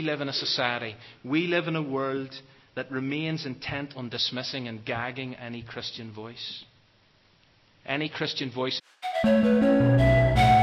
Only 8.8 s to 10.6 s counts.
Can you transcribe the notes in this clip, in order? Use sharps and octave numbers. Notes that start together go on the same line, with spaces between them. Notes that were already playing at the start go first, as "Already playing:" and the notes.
F#5
E5
A3 C#5
A3 B4
C#4 C#5
B2
B1 E5
B1
A2 F#5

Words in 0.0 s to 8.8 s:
live in a society, we live in a world that remains intent on dismissing and gagging any Christian voice any Christian voice